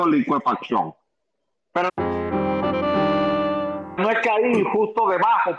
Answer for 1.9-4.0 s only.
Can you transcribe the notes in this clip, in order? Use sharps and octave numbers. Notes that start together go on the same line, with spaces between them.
F2 G#3
D#3 G3 C4
F2 D4
C4
D4
D#3 G3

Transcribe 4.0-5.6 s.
no es que ahí, justo debajo,